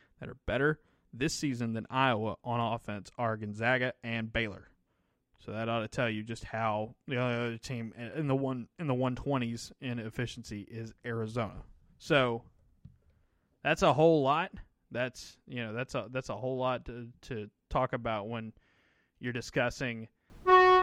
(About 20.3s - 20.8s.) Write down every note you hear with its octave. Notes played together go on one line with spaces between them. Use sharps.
F#4